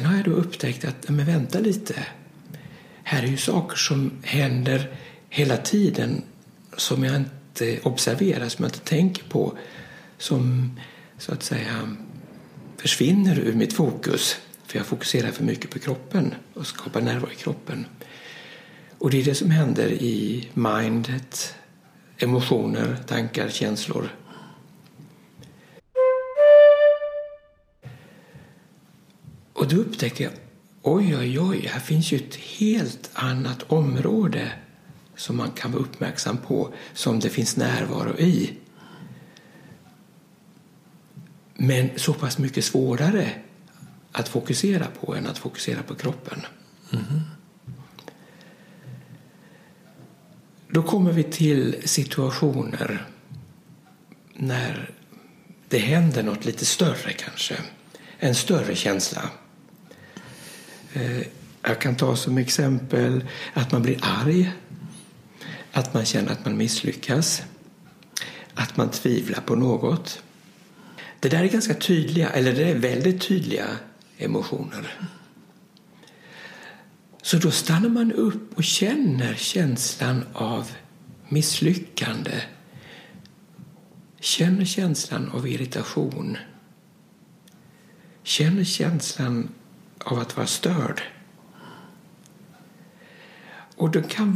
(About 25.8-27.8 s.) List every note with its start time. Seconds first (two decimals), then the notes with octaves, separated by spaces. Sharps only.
25.96 C5
26.36 D5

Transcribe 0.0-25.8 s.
har jag då upptäckt att, men vänta lite. Här är ju saker som händer hela tiden som jag inte Eh, observera, som jag inte tänker på, som så att säga försvinner ur mitt fokus. För jag fokuserar för mycket på kroppen och skapar närvaro i kroppen. Och det är det som händer i mindet, emotioner, tankar, känslor.